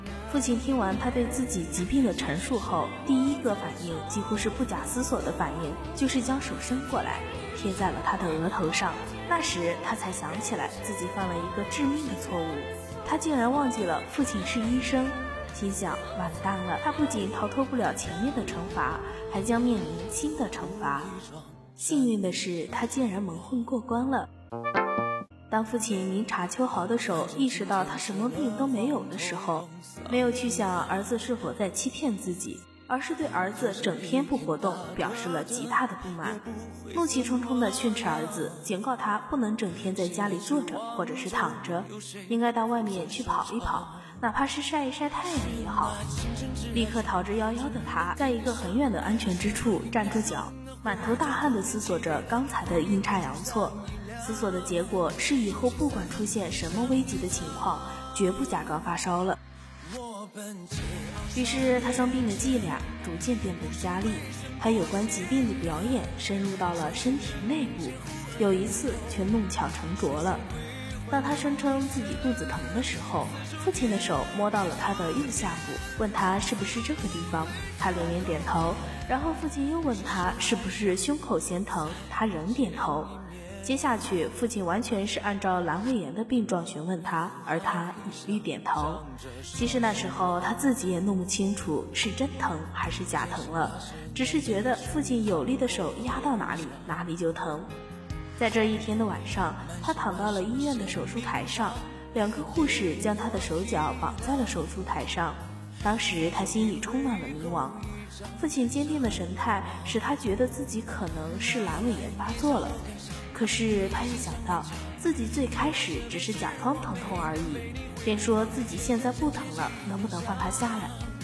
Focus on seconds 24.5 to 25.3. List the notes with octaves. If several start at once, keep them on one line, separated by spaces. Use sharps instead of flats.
A#2
D5
G3 C4 F4 A4 C5
D5
A#2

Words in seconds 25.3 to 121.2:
当父亲明察秋毫的手意识到他什么病都没有的时候，没有去想儿子是否在欺骗自己。而是对儿子整天不活动表示了极大的不满，怒气冲冲地训斥儿子，警告他不能整天在家里坐着或者是躺着，应该到外面去跑一跑，哪怕是晒一晒太阳也好。立刻逃之夭夭的他，在一个很远的安全之处站住脚，满头大汗地思索着刚才的阴差阳错。思索的结果是，以后不管出现什么危急的情况，绝不假装发烧了。于是他生病的伎俩逐渐变本加厉，他有关疾病的表演深入到了身体内部，有一次却弄巧成拙了。当他声称自己肚子疼的时候，父亲的手摸到了他的右下部，问他是不是这个地方，他连连点头。然后父亲又问他是不是胸口先疼，他仍点头。接下去，父亲完全是按照阑尾炎的病状询问他，而他一律点头。其实那时候他自己也弄不清楚是真疼还是假疼了，只是觉得父亲有力的手压到哪里，哪里就疼。在这一天的晚上，他躺到了医院的手术台上，两个护士将他的手脚绑在了手术台上。当时他心里充满了迷惘，父亲坚定的神态使他觉得自己可能是阑尾炎发作了。可是他又想到，自己最开始只是假装疼痛而已，便说自己现在不疼了，能不能放他下来？